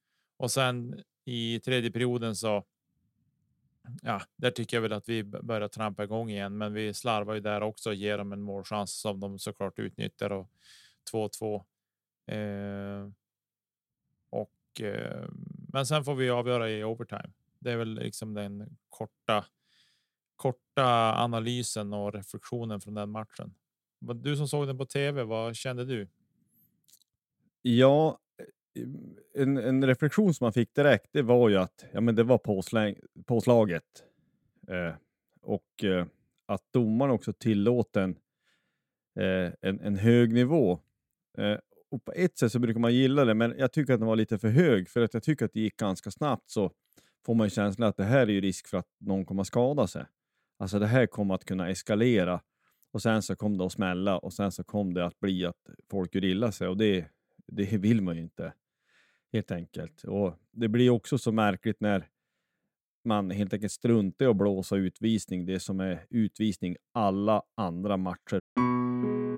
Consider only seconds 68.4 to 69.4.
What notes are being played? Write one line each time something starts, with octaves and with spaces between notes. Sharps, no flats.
B2 B5 C#6
G#3